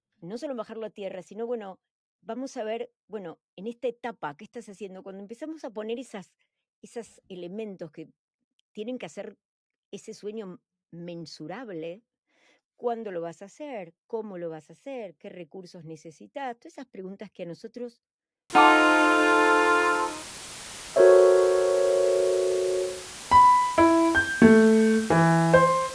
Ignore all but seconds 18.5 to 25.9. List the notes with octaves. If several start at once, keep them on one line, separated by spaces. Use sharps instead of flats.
D#4 F4 A4 C5 F#5 A5 D6
F#4 A4 A#4 C5 C#5 E5
B5
E4
G6
A3
E3
C5